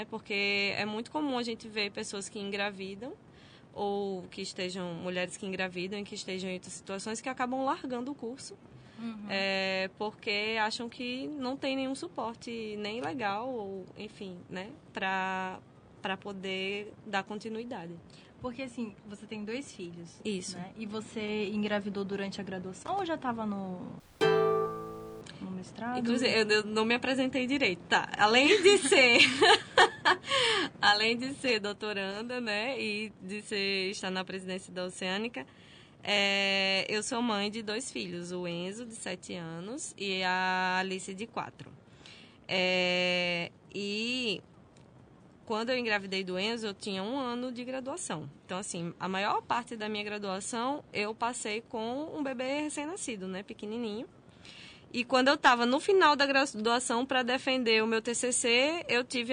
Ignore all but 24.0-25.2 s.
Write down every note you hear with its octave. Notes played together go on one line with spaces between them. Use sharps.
A2 E3 G4 A4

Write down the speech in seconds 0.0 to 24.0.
Porque é muito comum a gente ver pessoas que engravidam ou que estejam, mulheres que engravidam e que estejam em outras situações que acabam largando o curso é, porque acham que não tem nenhum suporte nem legal ou enfim, né, para para poder dar continuidade. Porque assim, você tem dois filhos. Isso. Né? E você engravidou durante a graduação ou já estava no,